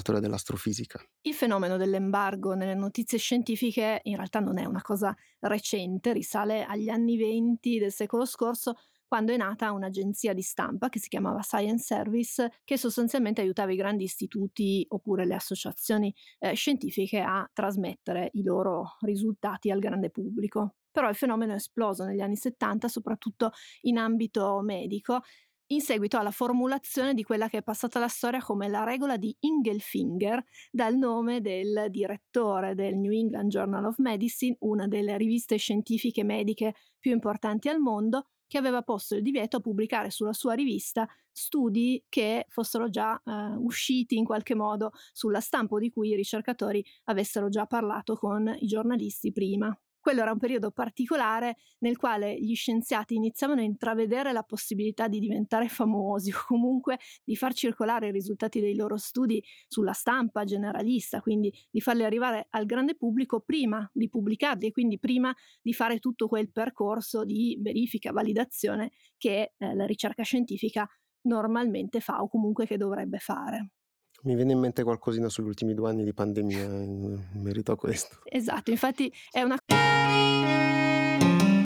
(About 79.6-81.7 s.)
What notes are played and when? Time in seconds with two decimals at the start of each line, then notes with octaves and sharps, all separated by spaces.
79.71 C#3 A#4
80.09 G#4
80.46 D#4
81.21 F3 C#4
81.40 G3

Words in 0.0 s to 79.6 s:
storia dell'astrofisica. Il fenomeno dell'embargo nelle notizie scientifiche in realtà non è una cosa recente, risale agli anni venti del secolo scorso, quando è nata un'agenzia di stampa che si chiamava Science Service, che sostanzialmente aiutava i grandi istituti oppure le associazioni eh, scientifiche a trasmettere i loro risultati al grande pubblico. Però il fenomeno è esploso negli anni 70, soprattutto in ambito medico, in seguito alla formulazione di quella che è passata alla storia come la regola di Ingelfinger, dal nome del direttore del New England Journal of Medicine, una delle riviste scientifiche mediche più importanti al mondo, che aveva posto il divieto a pubblicare sulla sua rivista studi che fossero già eh, usciti in qualche modo sulla stampa o di cui i ricercatori avessero già parlato con i giornalisti prima. Quello era un periodo particolare nel quale gli scienziati iniziavano a intravedere la possibilità di diventare famosi o comunque di far circolare i risultati dei loro studi sulla stampa generalista, quindi di farli arrivare al grande pubblico prima di pubblicarli e quindi prima di fare tutto quel percorso di verifica, validazione che eh, la ricerca scientifica normalmente fa o comunque che dovrebbe fare. Mi viene in mente qualcosina sugli ultimi due anni di pandemia in merito a questo. Esatto, infatti è una